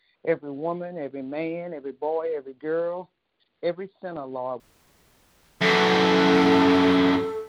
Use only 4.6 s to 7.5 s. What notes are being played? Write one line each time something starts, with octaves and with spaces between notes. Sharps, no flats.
F#2 E3 A4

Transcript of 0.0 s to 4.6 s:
every woman, every man, every boy, every girl, every sinner, Lord.